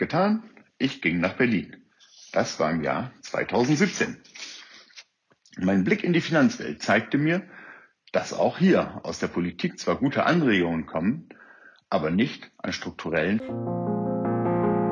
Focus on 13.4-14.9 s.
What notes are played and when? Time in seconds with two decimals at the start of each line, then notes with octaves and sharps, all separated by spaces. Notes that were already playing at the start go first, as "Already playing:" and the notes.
Already playing: C4
13.49 A#2
13.67 F3
13.87 G#3
14.06 C4
14.25 A#2
14.45 F3
14.63 G#3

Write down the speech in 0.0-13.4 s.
getan, ich ging nach Berlin. Das war im Jahr 2017. Mein Blick in die Finanzwelt zeigte mir, dass auch hier aus der Politik zwar gute Anregungen kommen, aber nicht an strukturellen